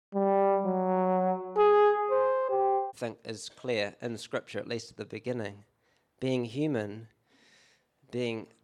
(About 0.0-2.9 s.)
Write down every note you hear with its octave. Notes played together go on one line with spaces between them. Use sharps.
G3
F#3
G#4
C5
G4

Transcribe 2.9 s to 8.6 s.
think, is clear in Scripture, at least at the beginning being human, being